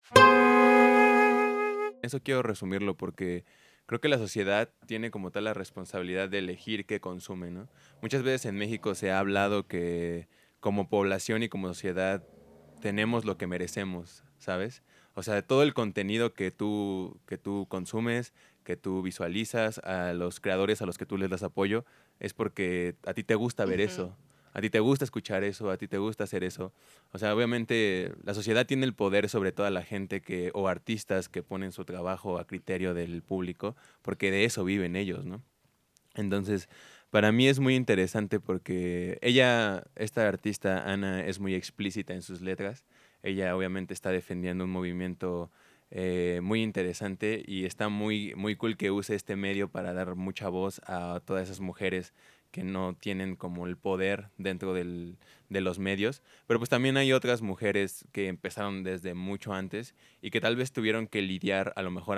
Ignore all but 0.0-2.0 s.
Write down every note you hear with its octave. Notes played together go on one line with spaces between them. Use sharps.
B3 G#4 C5